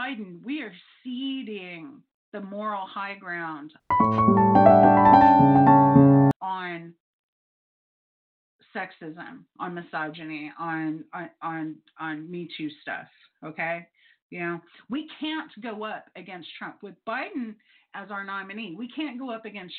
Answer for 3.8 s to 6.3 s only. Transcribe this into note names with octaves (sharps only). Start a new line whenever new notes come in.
B5
A2 C#6
C#6
G3
A5
D4 G5
E5
F#5
D4 G5
B5
A5
C#4 G5
A5
C#3
G5
C#4 A5
C#3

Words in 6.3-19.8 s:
on sexism, on misogyny, on on on, on Me Too stuff. Okay, you know we can't go up against Trump with Biden as our nominee. We can't go up against